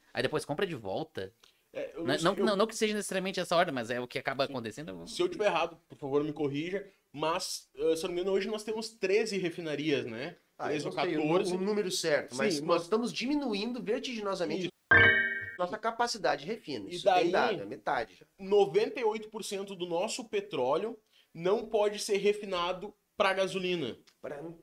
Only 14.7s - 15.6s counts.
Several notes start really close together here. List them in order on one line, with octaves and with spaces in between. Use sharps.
G6 A6 C#7 F#7 A#6